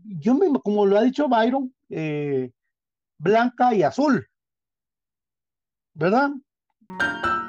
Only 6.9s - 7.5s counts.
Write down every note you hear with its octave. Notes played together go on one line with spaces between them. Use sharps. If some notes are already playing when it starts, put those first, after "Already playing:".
Already playing: F#3
F6 G6
E6 F#6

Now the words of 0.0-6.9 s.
yo mismo, como lo ha dicho Byron, eh, blanca y azul. ¿Verdad?